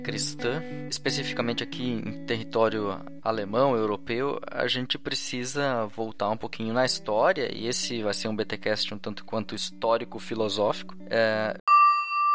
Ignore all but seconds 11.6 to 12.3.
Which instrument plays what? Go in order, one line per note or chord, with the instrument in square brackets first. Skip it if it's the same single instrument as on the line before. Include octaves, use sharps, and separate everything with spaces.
[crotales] D6